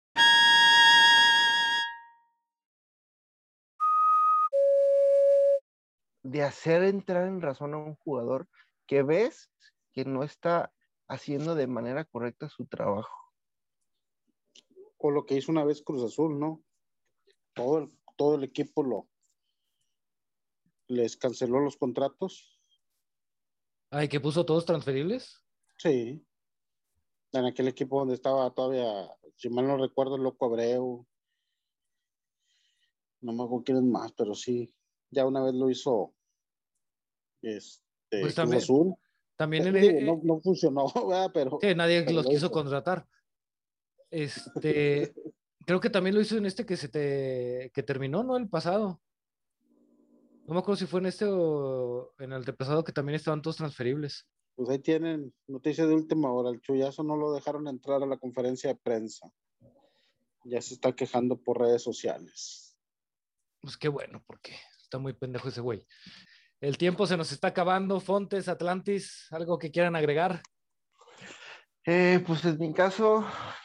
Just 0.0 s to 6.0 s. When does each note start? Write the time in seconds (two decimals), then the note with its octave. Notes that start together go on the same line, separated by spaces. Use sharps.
0.17 A#5 G#6
3.80 D#6
4.53 C#5